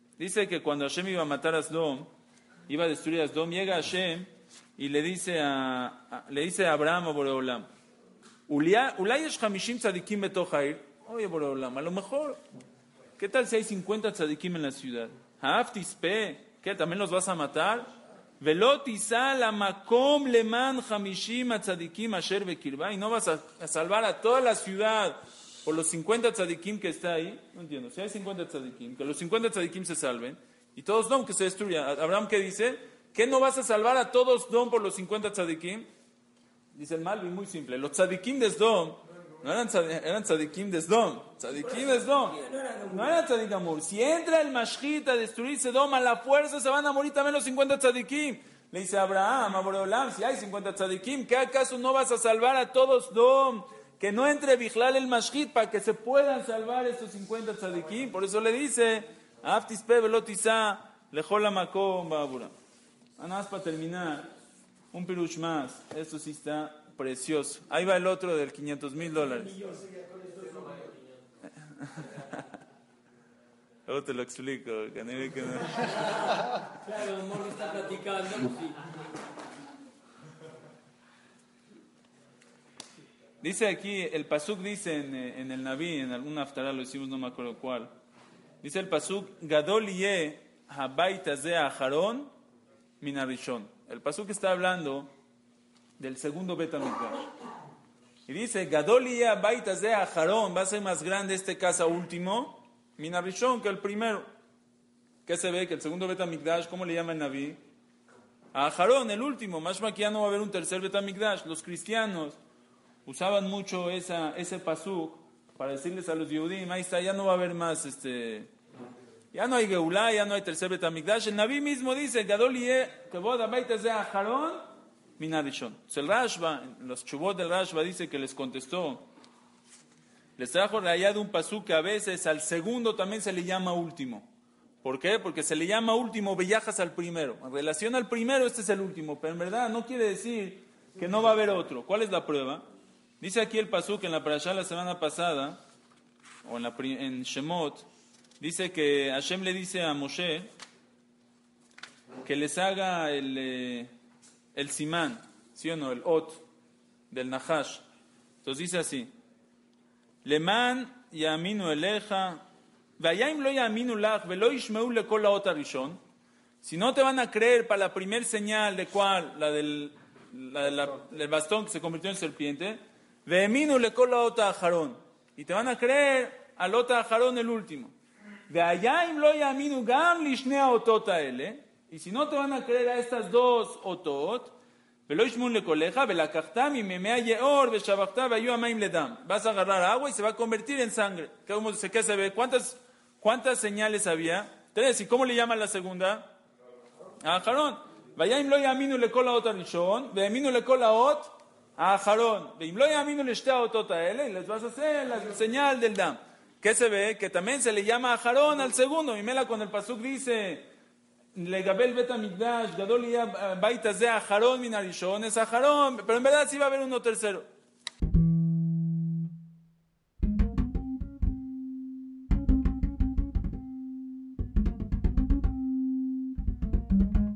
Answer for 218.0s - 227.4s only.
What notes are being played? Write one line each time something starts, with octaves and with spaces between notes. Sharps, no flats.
D#3
E3
G#3
A#3
B3
C4
C#4
B3
C4
C#4
C4
C4
C#4
C4
C#4
C4
C#4
C4
B3
A3
A#3
A3
A#3
B3
C4
C#4
C4
C4
B3
A3
A#3
G3
G#3
G#3